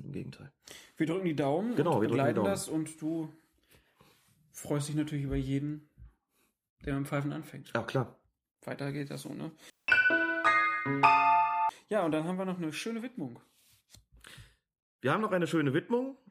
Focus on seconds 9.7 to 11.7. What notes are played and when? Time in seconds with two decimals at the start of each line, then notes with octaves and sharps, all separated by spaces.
9.88 F#6 D7 E7
10.10 E4
10.45 D#6 G#6 A#6 C7
10.86 C#3
11.03 F5 A5 D6 D#6 D#7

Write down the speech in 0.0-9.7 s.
Im Gegenteil. Wir drücken die Daumen Genau, und wir drücken die Daumen. das und du freust dich natürlich über jeden, der mit dem Pfeifen anfängt. Ja, klar. Weiter geht das so, ne?